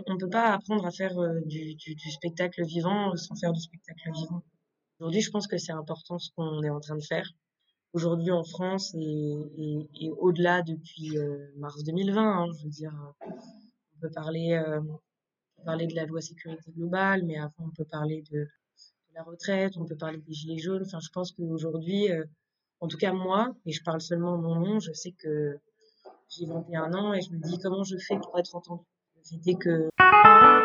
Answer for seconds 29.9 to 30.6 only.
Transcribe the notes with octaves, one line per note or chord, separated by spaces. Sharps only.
F#4
G#4
G#3 A4
B3 D4